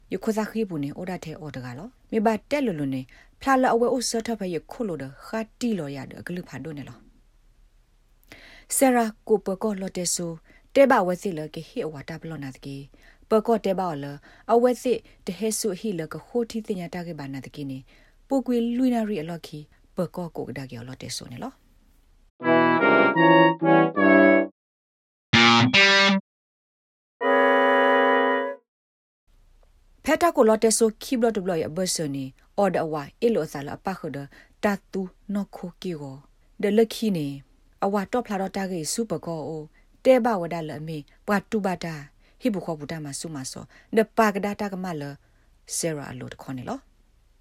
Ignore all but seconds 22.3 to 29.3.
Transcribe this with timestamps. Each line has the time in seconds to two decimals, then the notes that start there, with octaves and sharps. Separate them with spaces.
22.42 B2 E3 E4
22.80 C#2 G2 C3 E3 A#3 A#4
23.15 E3 F3 C#4 C#5 A#5
23.62 E3 G3 B3 C#4
23.97 G2 E4 C#5
25.34 A#2
25.74 G3
27.21 A#3 C4 G#4 A#4 B4 C#5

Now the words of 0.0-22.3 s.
ယခဇခိဘူးနေအော်ဒါတဲ့အော်ဒကလောမေဘတက်လလနေဖလာလအဝဲအိုဆတ်ထဖယခုလိုဒခတ်တီလောရဒဂလူဖာဒိုနေလောဆရာကိုပကောလော်တေဆူတဲဘဝဲစီလကေဟီအဝတာဘလောနာတကေပကောတဲဘလအဝဲစီတဟဲဆူဟီလကခိုတီတင်ညာတာကေဘာနာတကေနေပုကွေလူနာရီအလော်ခီပကောကိုဒါကေလော်တေဆူနေလော